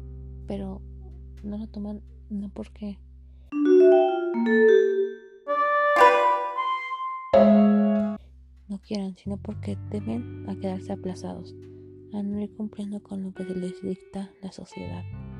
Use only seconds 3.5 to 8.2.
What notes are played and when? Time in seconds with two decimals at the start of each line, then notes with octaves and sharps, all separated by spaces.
3.52 D4
3.65 F#4
3.80 E5
3.92 G5
4.09 F4
4.34 A#3
4.46 A4
4.68 G4
5.49 D5
5.96 F4 G4 B4
6.57 C6
7.33 G#3 C#5 E5 F5